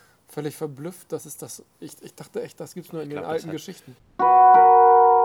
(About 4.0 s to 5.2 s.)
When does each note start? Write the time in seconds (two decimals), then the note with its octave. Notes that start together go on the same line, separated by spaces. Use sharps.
4.19 F#4 B4
4.54 A#4 B4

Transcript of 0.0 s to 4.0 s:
völlig verblüfft, dass es das. Ich, ich dachte echt, das gibt's nur in den glaub, das alten Geschichten.